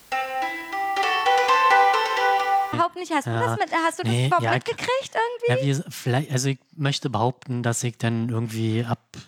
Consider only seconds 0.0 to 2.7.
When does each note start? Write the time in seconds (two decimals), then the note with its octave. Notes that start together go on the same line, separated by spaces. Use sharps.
0.12 C4
0.42 E4
0.72 G4
0.96 G4
1.03 F#4 A4
1.26 G4 B4
1.38 B4
1.48 A4 C5
1.70 G4 B4
1.93 A4 C5
2.06 A4
2.17 G4 B4
2.39 G4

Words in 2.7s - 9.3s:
überhaupt nicht. Hast du Ja. das, mit, hast du das Nee, überhaupt ja, mitgekriegt irgendwie? Ja, wie, vielleicht, also ich möchte behaupten, dass ich dann irgendwie ab